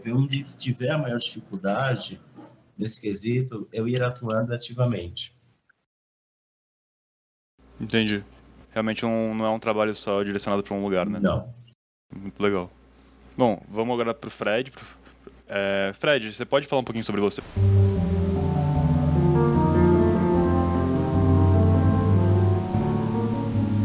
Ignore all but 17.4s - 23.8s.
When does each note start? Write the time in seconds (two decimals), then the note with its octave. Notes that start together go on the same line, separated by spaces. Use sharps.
17.56 G2 G3
17.76 G3
17.96 F2 G3
18.15 G3
18.36 D3
18.56 D3
18.75 E2 D3
18.95 D3
19.15 F3
19.35 A#3
19.55 F2 D#4
19.75 F3
19.95 A3
20.15 F3
20.34 F2 C4
20.55 C4
20.75 C3
20.94 D#3
21.14 F#2 C3
21.34 D#3
21.54 A3
21.74 C4
21.84 G#2
21.93 G2 A3
22.14 F3
22.34 F#3
22.54 F#3
22.73 A2 D3
22.93 D3
23.13 A#3
23.33 C#4
23.53 G#2 C#4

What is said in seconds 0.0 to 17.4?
e ver onde estiver a maior dificuldade nesse quesito, eu ir atuando ativamente. Entendi. Realmente um, não é um trabalho só direcionado para um lugar, né? Não. Muito legal. Bom, vamos agora para o Fred. É, Fred, você pode falar um pouquinho sobre você?